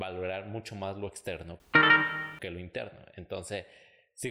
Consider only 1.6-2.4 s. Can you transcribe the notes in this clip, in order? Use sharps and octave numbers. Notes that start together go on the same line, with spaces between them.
D#3 G3 A#4
A4
A#4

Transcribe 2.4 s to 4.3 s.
que lo interno. Entonces, si